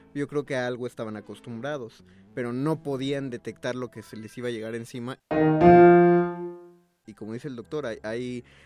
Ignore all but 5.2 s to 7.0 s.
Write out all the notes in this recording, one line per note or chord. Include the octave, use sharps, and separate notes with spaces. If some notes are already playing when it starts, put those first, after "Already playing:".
D#3 D#4
F3 F4